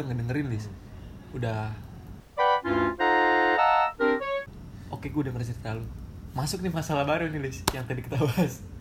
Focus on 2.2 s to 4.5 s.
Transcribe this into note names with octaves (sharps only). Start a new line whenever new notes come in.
B4 D5 F#5 G5 B5
D2 G2 C#4 E4 F4
D#4 F4 A4 C5 F#5 A#5
D#5 F5 F#5 A5 A#5 E6
C4 D4 G4 A#4
C#5